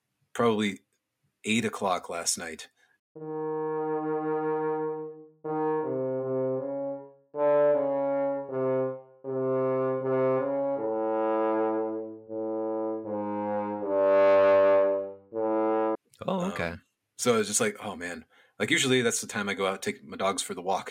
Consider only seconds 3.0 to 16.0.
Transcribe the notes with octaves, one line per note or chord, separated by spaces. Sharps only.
D#3
D#3
C3
C3
C#3
D3
C#3
C3
C3
C3
C#3
A2
A2
G#2
G2
A2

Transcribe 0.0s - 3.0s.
probably eight o'clock last night.